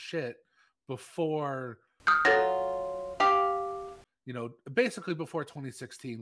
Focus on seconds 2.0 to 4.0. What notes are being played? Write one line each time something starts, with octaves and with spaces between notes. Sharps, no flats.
D#6 F6 G6
F#3 F4 A4 A6 A#6
G4 F5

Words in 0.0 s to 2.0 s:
shit before